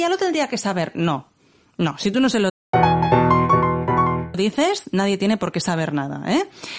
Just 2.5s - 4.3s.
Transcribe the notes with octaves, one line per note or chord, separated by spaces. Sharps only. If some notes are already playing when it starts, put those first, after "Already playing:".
E2 B2 F#5
G#5
G#5
E2 B2 A5
C6
E2 B2 C#6
C6
E2 B2 B5
C#6
C6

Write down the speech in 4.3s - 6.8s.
dices, nadie tiene por qué saber nada, ¿eh?